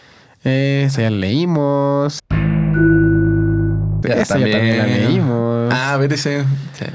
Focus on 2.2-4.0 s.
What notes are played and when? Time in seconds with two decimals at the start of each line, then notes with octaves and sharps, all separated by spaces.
2.30 G#1 G#2 E3
2.74 E4 F4 F#6